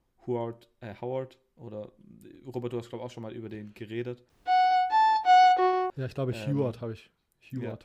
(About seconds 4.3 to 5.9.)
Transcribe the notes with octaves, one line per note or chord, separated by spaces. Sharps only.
F#5
A5
F#5
F#4